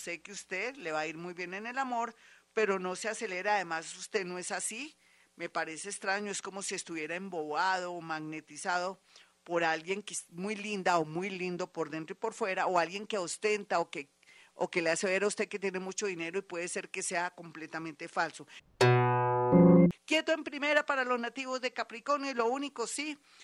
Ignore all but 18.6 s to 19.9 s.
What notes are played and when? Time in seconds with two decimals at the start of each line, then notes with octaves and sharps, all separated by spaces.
18.81 B2
19.52 F3 G3 C#4 C5